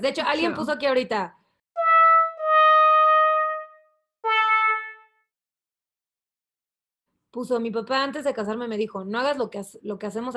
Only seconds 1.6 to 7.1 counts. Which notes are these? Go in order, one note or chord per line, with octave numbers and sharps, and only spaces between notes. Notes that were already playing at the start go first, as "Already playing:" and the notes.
E5
D#5
A4